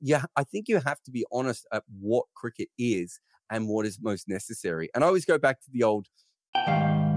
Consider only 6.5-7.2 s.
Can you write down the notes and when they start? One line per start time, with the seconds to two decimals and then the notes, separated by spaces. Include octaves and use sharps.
6.55 G5
6.67 G#2 D#3 G3 F5